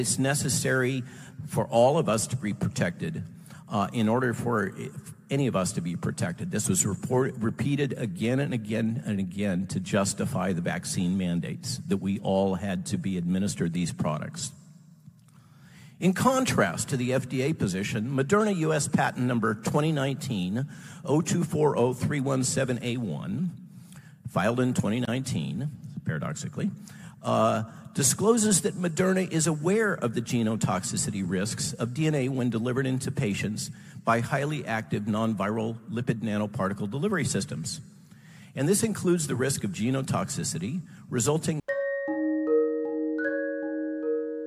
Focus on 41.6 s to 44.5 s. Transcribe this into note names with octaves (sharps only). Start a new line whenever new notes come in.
C#5 A#6
D#4
A#4
D#4
F#6
C#5 G#6
D#4
A#4